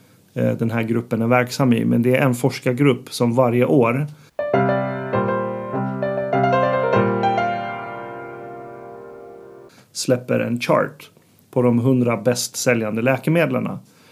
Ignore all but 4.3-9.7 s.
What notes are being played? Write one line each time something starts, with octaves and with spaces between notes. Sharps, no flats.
D5
C3 G3 F5
D5
A#2 G3 C5
C5
C3 G3
D5
D5
C3 G3 F5
F5
C5
D5
C5
A#4
A#2 G3 C5
G5
F5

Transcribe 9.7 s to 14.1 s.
släpper en chart på de hundra bäst säljande läkemedlen.